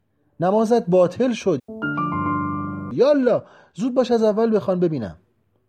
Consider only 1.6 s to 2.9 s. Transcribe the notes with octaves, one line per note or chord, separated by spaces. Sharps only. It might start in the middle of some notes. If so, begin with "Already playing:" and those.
A3
D3 F6
F3 D6
G2 C6
D3 C6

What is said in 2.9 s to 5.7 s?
یالا زود باش از اول بخوان ببینم.